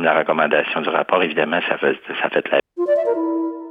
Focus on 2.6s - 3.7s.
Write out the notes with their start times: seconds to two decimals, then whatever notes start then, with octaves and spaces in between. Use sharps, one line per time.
2.77 F4
2.87 D5
2.96 E5
3.06 A#4
3.16 E4